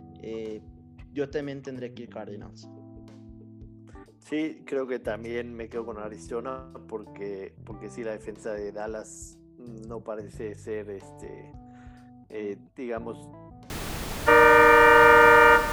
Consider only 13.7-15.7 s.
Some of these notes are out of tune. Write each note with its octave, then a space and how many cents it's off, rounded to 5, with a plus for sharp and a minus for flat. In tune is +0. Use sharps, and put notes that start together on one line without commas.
D#4 -35 A#4 +20 D5 +0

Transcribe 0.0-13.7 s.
Eh, yo también tendré que ir Cardinals. Sí, creo que también me quedo con Arizona porque, porque sí, la defensa de Dallas no parece ser, este, eh, digamos,